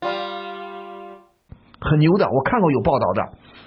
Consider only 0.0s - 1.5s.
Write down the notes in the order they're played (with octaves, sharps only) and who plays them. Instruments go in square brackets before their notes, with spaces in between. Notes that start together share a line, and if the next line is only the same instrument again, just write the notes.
[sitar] G3 F4